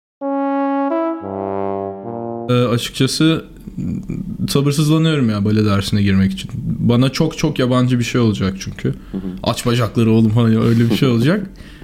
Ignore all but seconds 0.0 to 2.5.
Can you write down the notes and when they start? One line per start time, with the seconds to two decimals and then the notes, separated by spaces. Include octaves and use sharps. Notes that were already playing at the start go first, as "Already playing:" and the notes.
0.22 C#4
0.91 E4
1.23 G2
2.04 A#2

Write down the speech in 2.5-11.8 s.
açıkçası sabırsızlanıyorum ya bale dersine girmek için. Bana çok çok yabancı bir şey olacak çünkü. Aç bacakları oğlum hani öyle bir şey olacak.